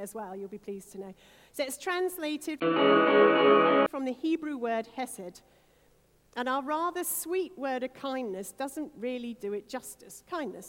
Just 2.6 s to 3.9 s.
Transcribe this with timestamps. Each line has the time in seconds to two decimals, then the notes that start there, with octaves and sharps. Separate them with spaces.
2.62 E3
2.76 G#3 C#4 G#4
2.91 E3
3.06 G#3 C#4 G#4
3.21 E3
3.35 G#3 C#4 G#4
3.51 E3
3.65 G#3 C#4 G#4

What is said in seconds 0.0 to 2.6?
as well, you'll be pleased to know. So it's translated